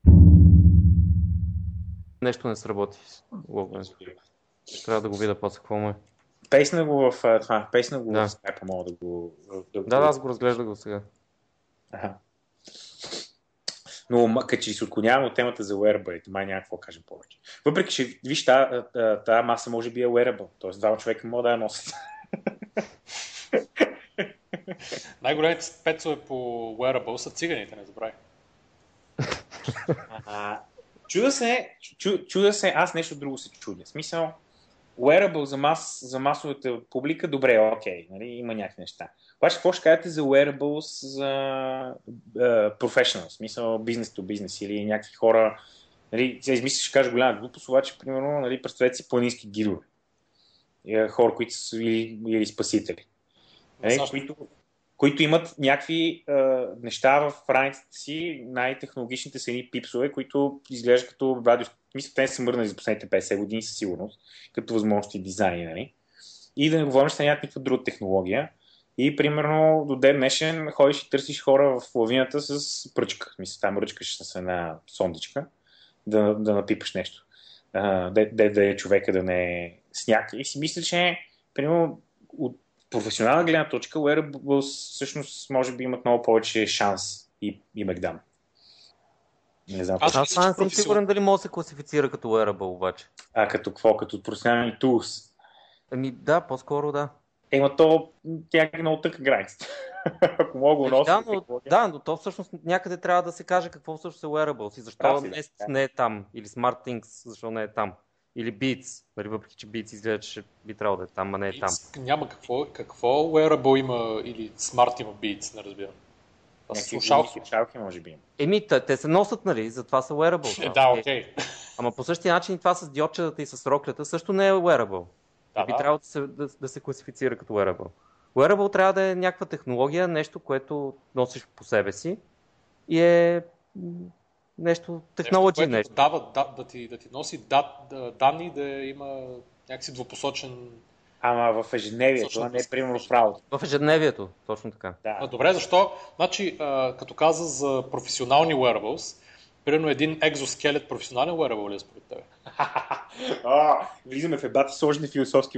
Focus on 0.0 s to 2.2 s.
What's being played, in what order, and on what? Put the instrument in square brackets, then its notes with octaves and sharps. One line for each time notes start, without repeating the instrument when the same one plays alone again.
[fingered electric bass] D1 E2 G2 F3